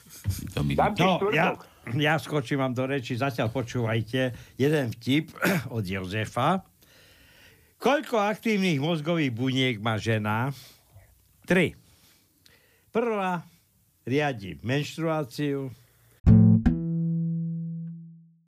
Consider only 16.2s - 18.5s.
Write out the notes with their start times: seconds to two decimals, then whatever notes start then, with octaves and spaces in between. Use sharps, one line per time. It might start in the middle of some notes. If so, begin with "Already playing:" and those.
16.27 A2 F3
16.66 E3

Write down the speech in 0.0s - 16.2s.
To mi... Dám ti No, ja, ja skočím vám do reči, zatiaľ počúvajte jeden vtip od Jozefa. Koľko aktívnych mozgových buniek má žena? Tri. Prvá riadi menštruáciu,